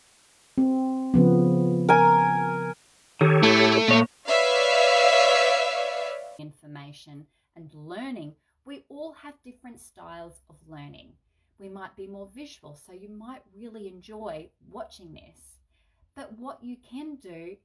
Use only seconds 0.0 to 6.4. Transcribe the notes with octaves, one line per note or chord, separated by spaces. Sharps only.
C4
C#3 F3 B3
A#4 G#5
D#3 G4 A4 C#5
A2 A3
A#2 C#5
B4 C#5 D5 E5 F5